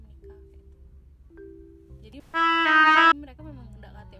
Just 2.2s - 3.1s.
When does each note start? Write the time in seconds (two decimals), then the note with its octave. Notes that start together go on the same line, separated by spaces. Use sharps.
2.35 E4
2.66 D#4
2.85 D#4
2.97 E4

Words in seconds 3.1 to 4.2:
mereka memang tidak kate